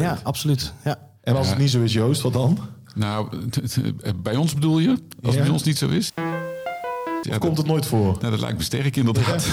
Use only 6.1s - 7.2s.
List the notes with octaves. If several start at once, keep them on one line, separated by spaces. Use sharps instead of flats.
E3
C5
F5
B4
E4